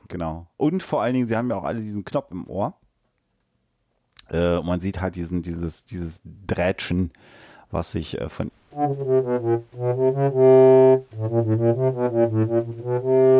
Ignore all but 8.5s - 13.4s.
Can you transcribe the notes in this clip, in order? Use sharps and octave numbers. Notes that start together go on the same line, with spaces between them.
D3
C#3
C#3
C3
B2
A#2
B2
C3
C#3
C3
A2
A#2
A2
A#2
C3
B2
A#2
A2
A#2
A#2
A#2
B2
C3